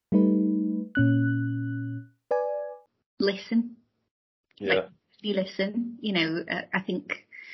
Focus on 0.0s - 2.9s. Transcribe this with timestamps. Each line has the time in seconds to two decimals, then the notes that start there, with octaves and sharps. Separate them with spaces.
0.12 G3 A3 D#4 B4
0.95 A#2 C#4 F#6
2.31 B4 D5 G#5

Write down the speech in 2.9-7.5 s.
listen. Yeah. Like, you listen. You know, uh, I think